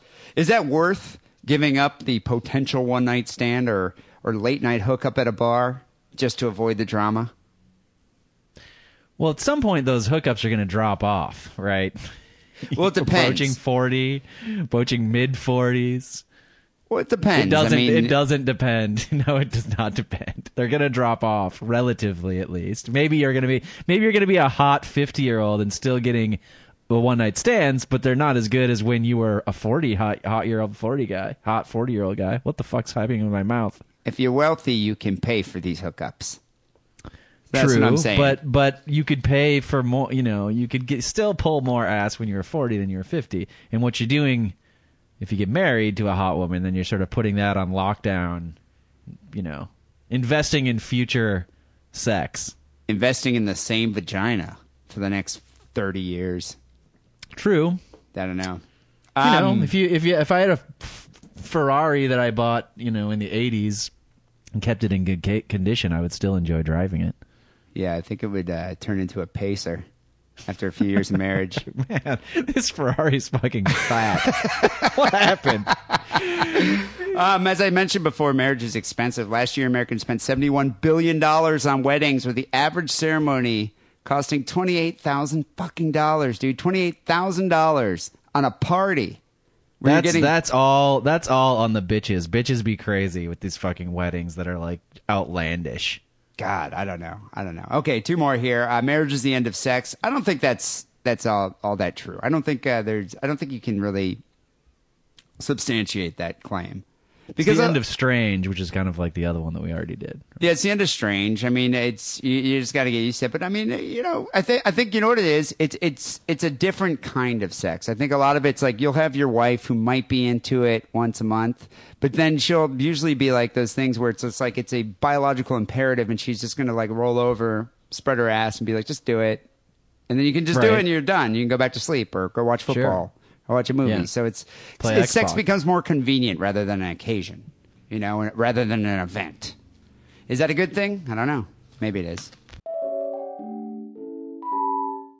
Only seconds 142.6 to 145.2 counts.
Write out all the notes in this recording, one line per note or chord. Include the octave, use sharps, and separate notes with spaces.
E5
D5
C#4 G4 C#5
D5
G5
F#5
A3 D4 G4
C#4 E4 A4
B5
C#4 G4 A5